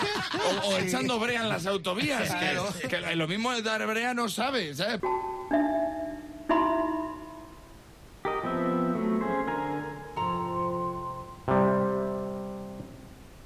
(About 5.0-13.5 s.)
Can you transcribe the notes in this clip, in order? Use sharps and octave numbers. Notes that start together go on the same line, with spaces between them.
F#4 G5 A5
D4 D#4 E5
D#4 E4 F#4 E5 B5 C6
G4 A#4 D#5
F3 B3 C4 E5
F#3 A3
C#4 G#4 C5
D3 A#4 G#5 A#5
F2 G#2 C3 F3 A4 A#5 C6
C3 G3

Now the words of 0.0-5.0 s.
o, o echando brea en las autovías. Que, que lo mismo de dar brea no sabe, ¿sabes?